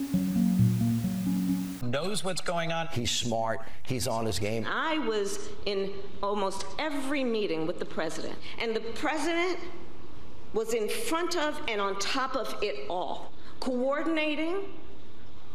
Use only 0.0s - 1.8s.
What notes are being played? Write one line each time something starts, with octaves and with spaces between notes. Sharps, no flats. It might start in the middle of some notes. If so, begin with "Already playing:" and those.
Already playing: C#4
F#3
A#3
A#2
A#3
F#3
C#4
C#4